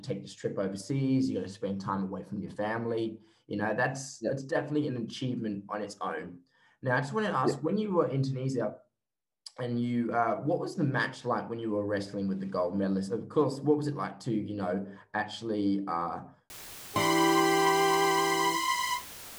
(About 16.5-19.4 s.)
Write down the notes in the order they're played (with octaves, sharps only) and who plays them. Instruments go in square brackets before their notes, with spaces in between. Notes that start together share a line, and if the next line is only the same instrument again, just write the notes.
[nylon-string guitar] E3 D4 [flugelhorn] G4 [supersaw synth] B5 C6